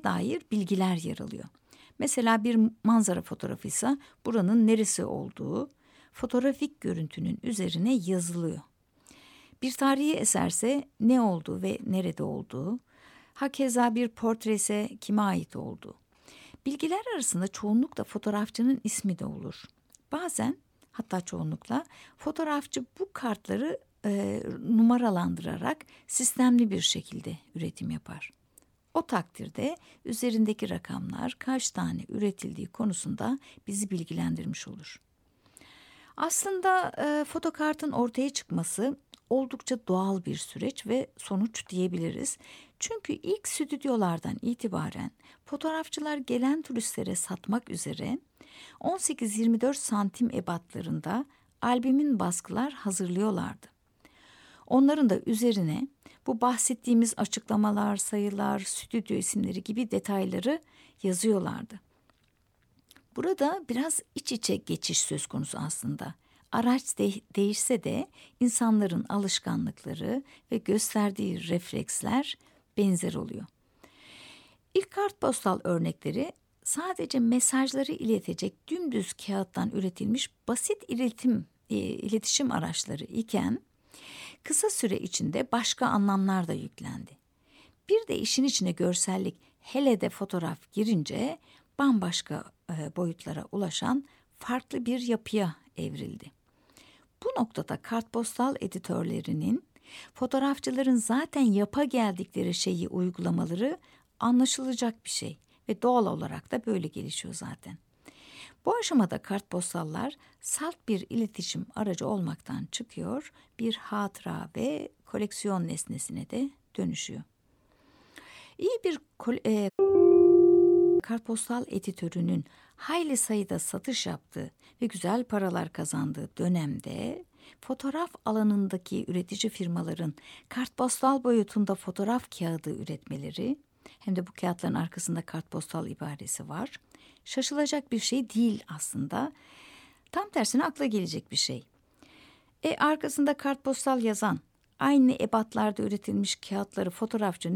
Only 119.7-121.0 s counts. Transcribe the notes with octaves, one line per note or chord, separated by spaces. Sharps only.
G4
F4
F#4